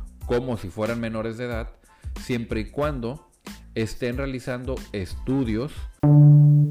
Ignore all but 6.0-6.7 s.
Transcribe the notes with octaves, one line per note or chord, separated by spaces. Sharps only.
D3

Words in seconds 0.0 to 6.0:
como si fueran menores de edad, siempre y cuando estén realizando estudios